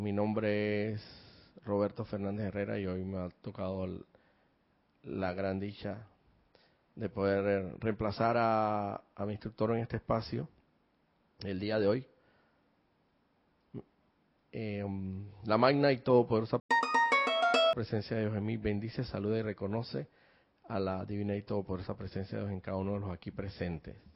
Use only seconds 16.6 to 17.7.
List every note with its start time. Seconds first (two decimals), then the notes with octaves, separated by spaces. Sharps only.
16.71 A#5
16.83 D#6
16.94 A#5
17.12 C#5
17.27 E5
17.42 F5
17.54 E5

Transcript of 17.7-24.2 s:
presencia de Dios en mí bendice, saluda y reconoce a la divina y todopoderosa presencia de Dios en cada uno de los aquí presentes.